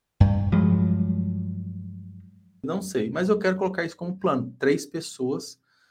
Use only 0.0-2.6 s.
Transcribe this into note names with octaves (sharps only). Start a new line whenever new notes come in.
G2
G2 F3 F#3 G#3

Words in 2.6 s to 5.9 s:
Não sei, mas eu quero colocar isso como plano. Três pessoas